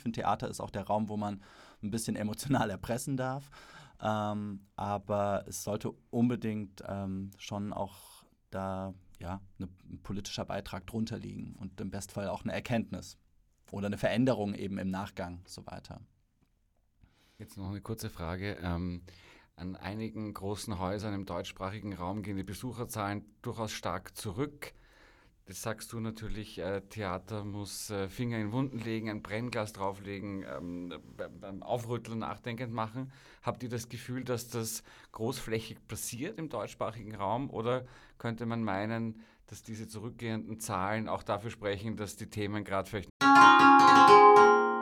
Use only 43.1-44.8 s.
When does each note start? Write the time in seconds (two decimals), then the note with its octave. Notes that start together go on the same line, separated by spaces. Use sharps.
43.21 C#4
43.35 F4
43.41 D#4
43.59 C#4
43.79 C4
43.87 C#4
43.95 C4
44.07 G#3
44.36 A#3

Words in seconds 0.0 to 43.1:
Ich finde, Theater ist auch der Raum, wo man ein bisschen emotional erpressen darf. Ähm, aber es sollte unbedingt ähm, schon auch da ja, ne, ein politischer Beitrag drunter liegen und im Bestfall auch eine Erkenntnis oder eine Veränderung eben im Nachgang so weiter. Jetzt noch eine kurze Frage. Ähm, an einigen großen Häusern im deutschsprachigen Raum gehen die Besucherzahlen durchaus stark zurück. Das sagst du natürlich, äh, Theater muss äh, Finger in Wunden legen, ein Brennglas drauflegen, ähm, beim Aufrütteln nachdenkend machen. Habt ihr das Gefühl, dass das großflächig passiert im deutschsprachigen Raum oder könnte man meinen, dass diese zurückgehenden Zahlen auch dafür sprechen, dass die Themen gerade vielleicht